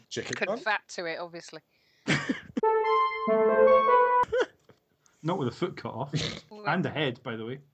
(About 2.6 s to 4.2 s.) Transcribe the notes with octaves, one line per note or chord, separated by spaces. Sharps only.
A4
C6
A3
C5
C#6
B4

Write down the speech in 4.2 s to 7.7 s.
Not with a foot cut off. and a head, by the way.